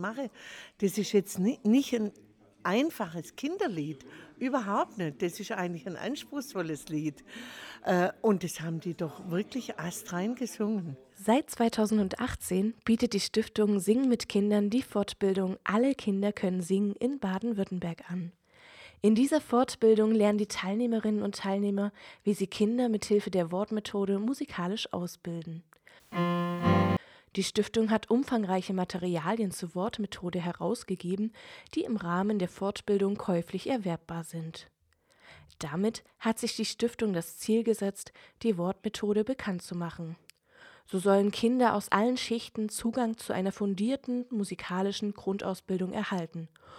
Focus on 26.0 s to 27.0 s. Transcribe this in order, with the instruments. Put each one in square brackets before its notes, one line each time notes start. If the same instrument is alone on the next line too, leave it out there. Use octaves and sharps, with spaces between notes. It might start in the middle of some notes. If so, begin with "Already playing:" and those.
[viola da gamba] F3
G2 F3 A#3